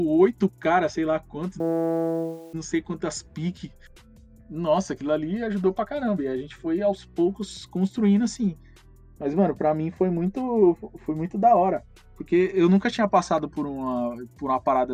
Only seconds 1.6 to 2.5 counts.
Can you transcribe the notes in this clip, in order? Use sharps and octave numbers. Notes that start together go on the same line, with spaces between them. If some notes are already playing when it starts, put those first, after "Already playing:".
Already playing: E3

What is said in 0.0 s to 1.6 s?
oito caras, sei lá quantos,